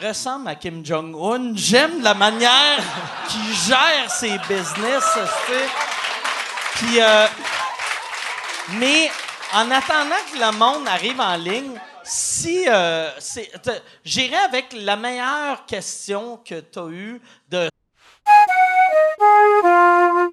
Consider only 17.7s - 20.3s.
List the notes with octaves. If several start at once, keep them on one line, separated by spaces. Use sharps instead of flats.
G#5
F#5
D#5
G#4
F4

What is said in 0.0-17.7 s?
ressemble à Kim Jong-un, j'aime la manière qu'il gère ses business, sti. Puis, euh, mais en attendant que le monde arrive en ligne, si euh, j'irai avec la meilleure question que tu as eue de